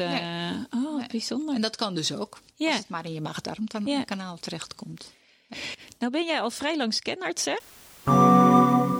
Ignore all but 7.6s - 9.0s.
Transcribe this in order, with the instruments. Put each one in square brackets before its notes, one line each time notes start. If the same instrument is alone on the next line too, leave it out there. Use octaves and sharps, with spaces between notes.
[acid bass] C#3 [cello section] F#3 [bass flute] B3 [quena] D6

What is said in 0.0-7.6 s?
Uh... Nee. Oh, nee. bijzonder. En dat kan dus ook. Ja. Als het maar in je maag-darmkanaal ja. terechtkomt. Nou ben jij al vrij lang scanarts, hè?